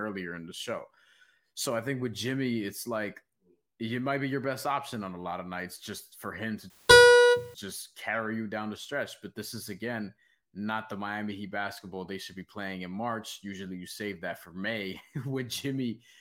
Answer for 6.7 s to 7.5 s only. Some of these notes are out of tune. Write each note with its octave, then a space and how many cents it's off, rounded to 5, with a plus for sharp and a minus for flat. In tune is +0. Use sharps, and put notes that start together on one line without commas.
B4 -30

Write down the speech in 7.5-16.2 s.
just carry you down the stretch. But this is again not the Miami Heat basketball they should be playing in March. Usually you save that for May when Jimmy